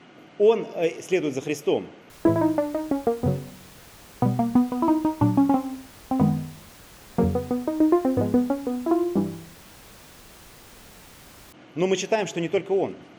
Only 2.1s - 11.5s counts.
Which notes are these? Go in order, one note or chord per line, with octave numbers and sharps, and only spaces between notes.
A2 E3 G#3 E4
E4
D#4
D4
D#4
C#4
A#3
F#2 C#3 F#3 B3
B2 G3 B3
A#3
B3
B3
E4
D#4
D#4
A#2 F#3 D4
C#4
C#4
C4
C4
F#2 D#3 G#3 B3
F2 C#3 F#3 A#3
B3
B3
D#4
D#4
F4
C4
G#2 F3 G#3 B3
B3
C#4
B3
E4
F4
G2 E3 G3